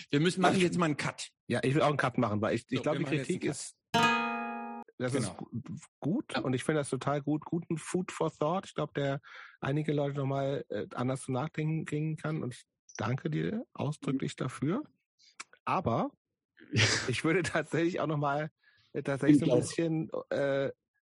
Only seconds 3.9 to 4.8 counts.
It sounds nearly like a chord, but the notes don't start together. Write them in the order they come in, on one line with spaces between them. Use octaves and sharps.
A#3 B3 G#4